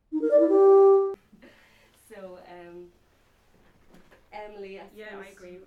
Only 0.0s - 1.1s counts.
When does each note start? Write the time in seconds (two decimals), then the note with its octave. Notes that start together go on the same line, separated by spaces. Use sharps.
0.12 D#4
0.22 A#4
0.31 D5
0.40 E4
0.49 G4